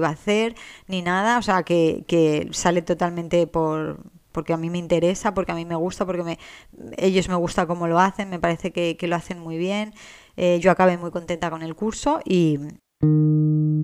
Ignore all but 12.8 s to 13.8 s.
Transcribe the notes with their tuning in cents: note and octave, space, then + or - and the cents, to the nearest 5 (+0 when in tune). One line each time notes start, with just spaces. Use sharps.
D#3 -25